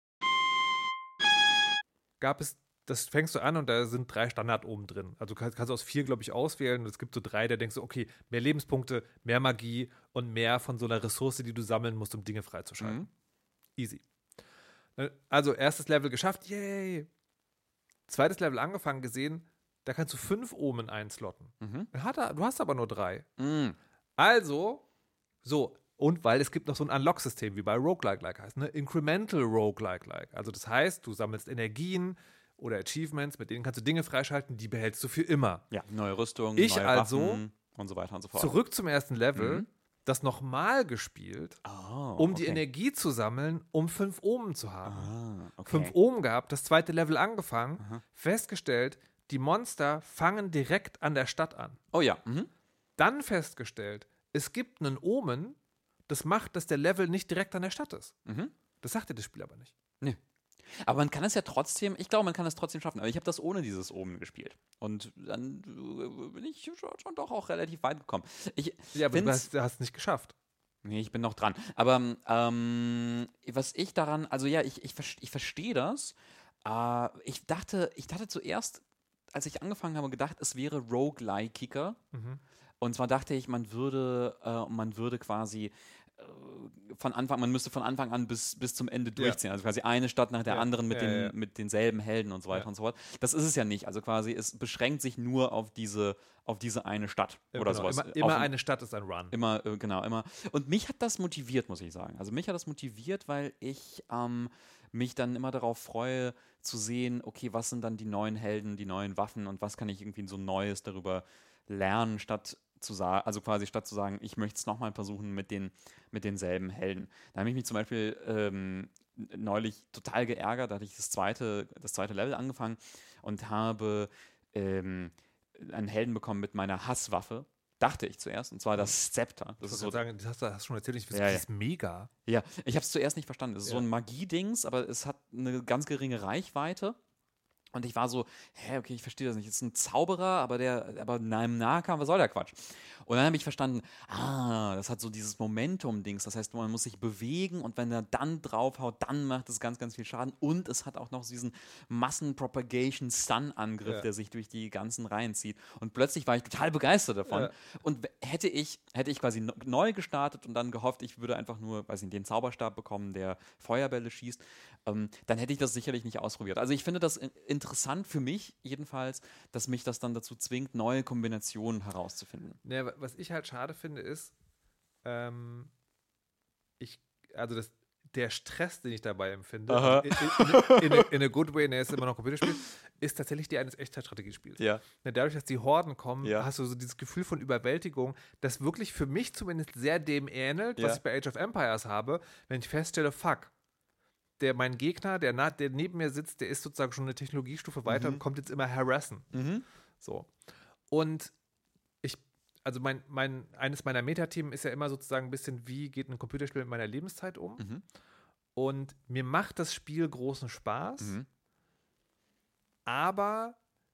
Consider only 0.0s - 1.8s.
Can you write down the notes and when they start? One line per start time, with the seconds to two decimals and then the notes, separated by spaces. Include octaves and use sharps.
0.23 C6
1.20 G#5 G#6